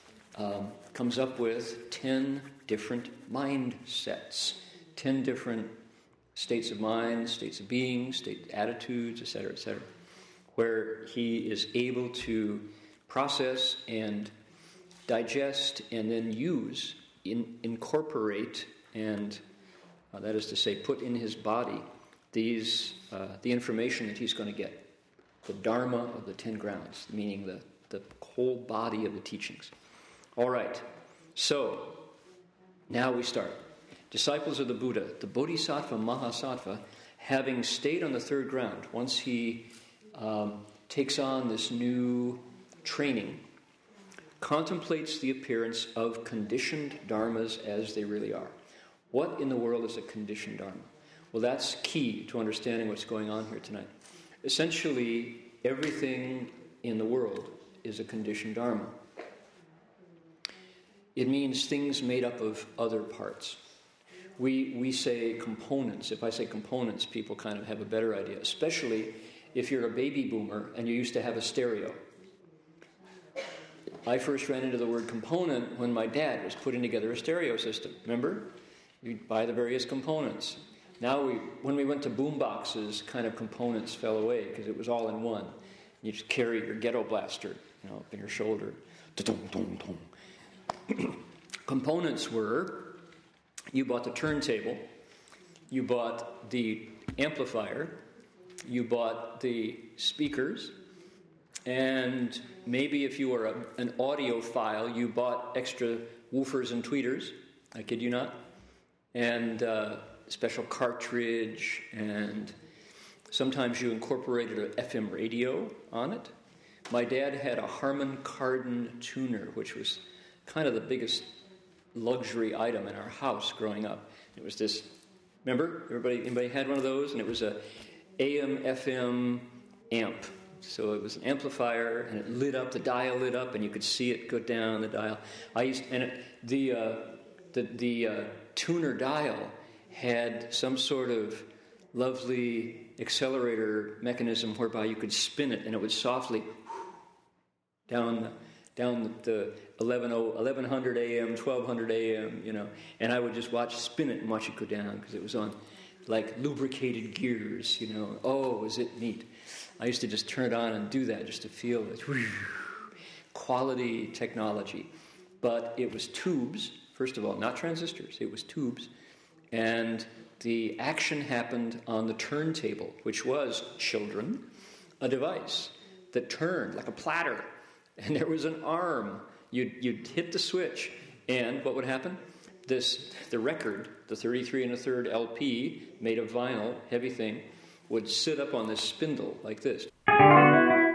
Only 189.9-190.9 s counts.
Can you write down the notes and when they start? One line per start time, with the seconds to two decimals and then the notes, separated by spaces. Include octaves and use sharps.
190.08 G#4
190.19 D3 G4
190.31 F4
190.36 B3 F#4
190.53 E4
190.70 E4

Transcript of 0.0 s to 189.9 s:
um, comes up with 10 different mindsets, 10 different states of mind, states of being, state attitudes, etc., etc., where he is able to process and digest and then use, in, incorporate, and uh, that is to say, put in his body these, uh, the information that he's going to get, the dharma of the ten grounds, meaning the, the whole body of the teachings. All right, so now we start. Disciples of the Buddha, the Bodhisattva Mahasattva, having stayed on the third ground, once he um, takes on this new training, contemplates the appearance of conditioned dharmas as they really are. What in the world is a conditioned dharma? Well, that's key to understanding what's going on here tonight. Essentially, everything in the world is a conditioned dharma. It means things made up of other parts. We, we say components. If I say components, people kind of have a better idea, especially if you're a baby boomer and you used to have a stereo. I first ran into the word component when my dad was putting together a stereo system. Remember? You'd buy the various components. Now, we, when we went to boom boxes, kind of components fell away because it was all in one. You just carry your ghetto blaster, you know, up in your shoulder. components were you bought the turntable, you bought the amplifier, you bought the speakers, and maybe if you were a, an audiophile, you bought extra woofers and tweeters. I kid you not. And uh, special cartridge, and sometimes you incorporated an FM radio on it. My dad had a Harman Kardon tuner, which was kind of the biggest luxury item in our house growing up. It was this. Remember, everybody, anybody had one of those, and it was a AM FM amp. So it was an amplifier, and it lit up. The dial lit up, and you could see it go down the dial. I used and it, the uh, the the uh, tuner dial had some sort of lovely accelerator mechanism whereby you could spin it and it would softly down down the 11, 1100 AM, 1200 AM, you know, and I would just watch spin it and watch it go down because it was on like lubricated gears, you know. Oh, was it neat? I used to just turn it on and do that just to feel it. Quality technology. But it was tubes, first of all, not transistors, it was tubes and the action happened on the turntable, which was, children, a device that turned like a platter. And there was an arm. You'd, you'd hit the switch, and what would happen? This, the record, the 33 and a third LP, made of vinyl, heavy thing, would sit up on this spindle like this.